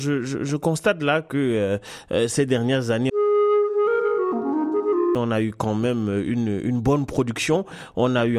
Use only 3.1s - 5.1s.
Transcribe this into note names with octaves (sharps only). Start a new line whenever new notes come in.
G#4
G#4
A#4
G#4
F#4
A#3
C#4
D#4
G#4
G#4
F4